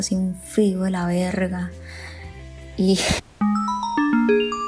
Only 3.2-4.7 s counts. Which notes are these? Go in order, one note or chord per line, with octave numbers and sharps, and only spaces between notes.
G#3
E6
B5
A#5
D4
A#3
G#4
F7
D6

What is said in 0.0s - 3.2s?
hacía un frío de la verga y